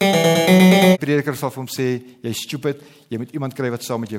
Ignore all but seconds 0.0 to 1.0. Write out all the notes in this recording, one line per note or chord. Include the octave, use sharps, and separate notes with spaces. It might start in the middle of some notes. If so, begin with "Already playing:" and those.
G3
E3
E3
E3
F#3
F#3
G3
F#3